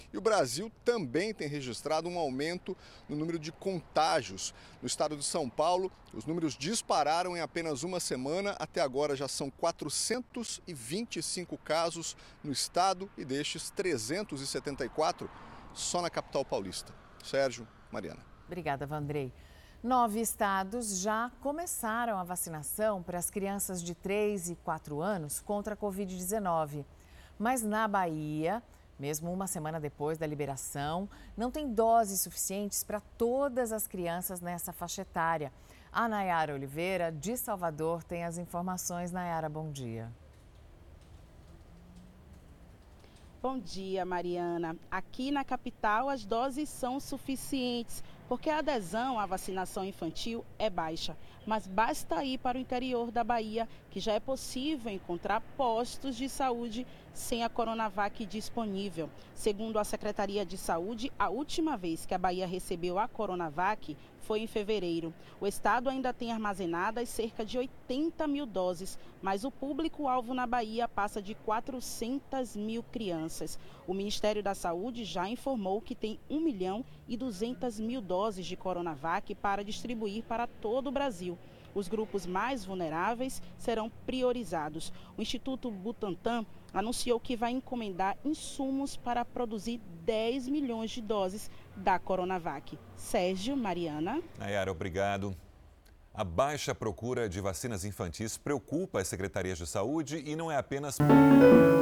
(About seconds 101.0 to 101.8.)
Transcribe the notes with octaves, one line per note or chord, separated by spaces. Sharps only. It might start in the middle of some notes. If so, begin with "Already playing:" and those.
Already playing: D3
C#4 A4
C#4
B4
E3